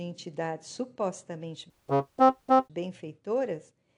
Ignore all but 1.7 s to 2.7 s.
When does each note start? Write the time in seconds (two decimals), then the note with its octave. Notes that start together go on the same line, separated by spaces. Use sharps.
1.90 C#3
2.20 C4
2.50 C4